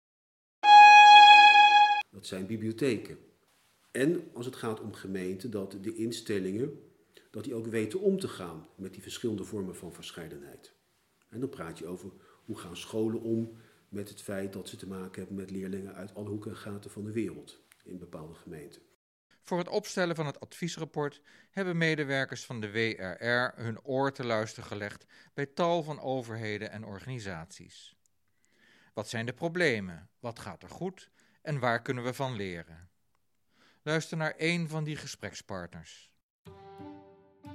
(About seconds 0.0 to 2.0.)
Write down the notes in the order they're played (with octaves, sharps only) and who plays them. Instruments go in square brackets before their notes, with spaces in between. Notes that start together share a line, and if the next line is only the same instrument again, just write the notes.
[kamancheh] G#5